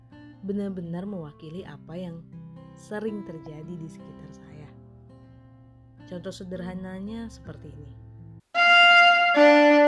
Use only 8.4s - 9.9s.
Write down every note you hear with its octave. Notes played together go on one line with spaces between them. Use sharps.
F5
D4